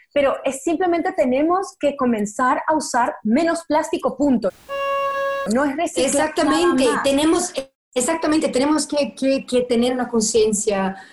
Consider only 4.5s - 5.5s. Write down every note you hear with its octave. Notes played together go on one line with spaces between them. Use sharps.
C#5
C#5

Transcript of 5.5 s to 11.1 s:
No es reciclar. Exactamente, tenemos, exactamente, tenemos que, que, tener una conciencia